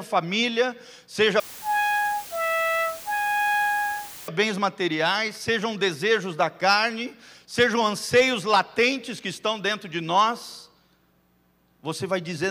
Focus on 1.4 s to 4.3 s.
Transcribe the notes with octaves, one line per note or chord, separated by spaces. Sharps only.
G#5
E5
G#5